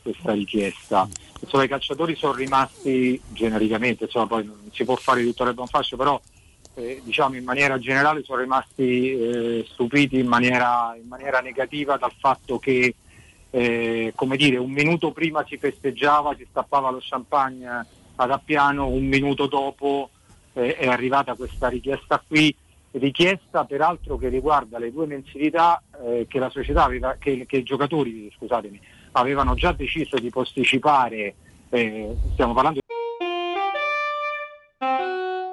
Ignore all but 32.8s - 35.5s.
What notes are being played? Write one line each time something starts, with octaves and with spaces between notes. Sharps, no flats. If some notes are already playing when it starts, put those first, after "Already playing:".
A#4
F4
G4
D5
C4
F#4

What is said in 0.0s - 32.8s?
questa richiesta. Insomma, I calciatori sono rimasti genericamente, insomma, poi non si può fare tutto il buon fascio, però eh, diciamo in maniera generale sono rimasti eh, stupiti in maniera, in maniera, negativa dal fatto che eh, come dire, un minuto prima si festeggiava, si stappava lo champagne ad Appiano, un minuto dopo eh, è arrivata questa richiesta qui, richiesta peraltro che riguarda le due mensilità eh, che la società aveva, che, che, i giocatori scusatemi, avevano già deciso di posticipare, eh, stiamo parlando